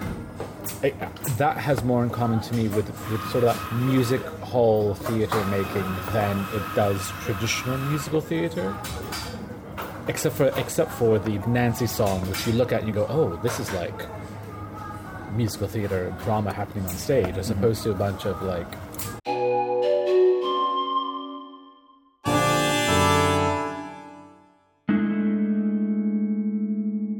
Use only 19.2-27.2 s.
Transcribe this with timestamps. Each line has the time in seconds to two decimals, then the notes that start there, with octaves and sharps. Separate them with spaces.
19.26 B2 D4 B4 G#5
19.83 D5
20.06 F#4
20.42 C#4 D5 C6
22.26 A#1 D3 F3 D4 G4 D5 G#5 A5
22.88 F#2 D3 E4 A4
24.89 G#3 A3 D4 E4